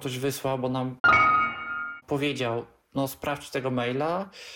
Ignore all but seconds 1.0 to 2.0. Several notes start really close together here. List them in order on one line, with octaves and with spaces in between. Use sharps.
F6 D#6 C#7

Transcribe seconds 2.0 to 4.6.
powiedział, no sprawdź tego maila,